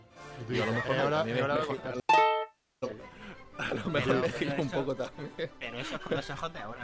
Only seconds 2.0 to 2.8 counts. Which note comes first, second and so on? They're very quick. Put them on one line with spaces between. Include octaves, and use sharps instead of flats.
A5 D#5 A4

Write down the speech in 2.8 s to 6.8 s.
a lo- mejor Pero- le pero giro un eso- poco también. Pero eso es de ahora.